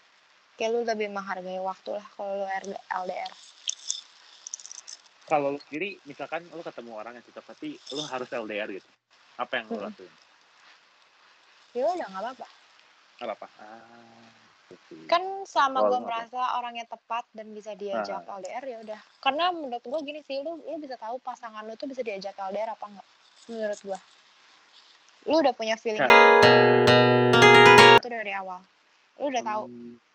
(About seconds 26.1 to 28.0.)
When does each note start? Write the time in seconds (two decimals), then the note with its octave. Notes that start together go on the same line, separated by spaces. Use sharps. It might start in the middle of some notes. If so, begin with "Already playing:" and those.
Already playing: A#3 G#4 B4 C#5 D#5
26.43 B2
26.87 B2
27.33 A#3
27.42 G#4
27.54 A#4
27.65 B4
27.78 A#3 A#4 C#5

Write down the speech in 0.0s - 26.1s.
Kayak lu lebih menghargai waktu lah kalau lu LDR kalau lu sendiri, misalkan lu ketemu orang yang cocok, tapi lu harus LDR gitu. Apa yang lu Hmm. lakuin? ya udah nggak apa-apa Gak apa-apa. Ah, gitu. kan selama Kalau gue merasa orangnya tepat dan bisa diajak Ah. LDR ya udah karena menurut gue gini sih lu lu bisa tahu pasangan lu tuh bisa diajak LDR apa enggak menurut gue lu udah punya feeling Nah.